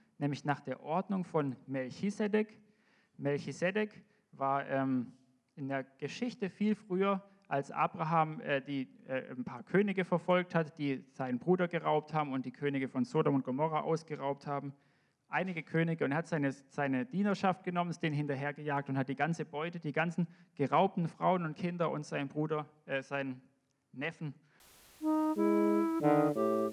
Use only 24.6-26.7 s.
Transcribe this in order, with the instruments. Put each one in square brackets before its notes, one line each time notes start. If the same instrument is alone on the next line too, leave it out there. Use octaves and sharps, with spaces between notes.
[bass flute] D#4
[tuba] G#3 [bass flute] E4
[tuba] D3 [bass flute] D#3
[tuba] A2 [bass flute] G4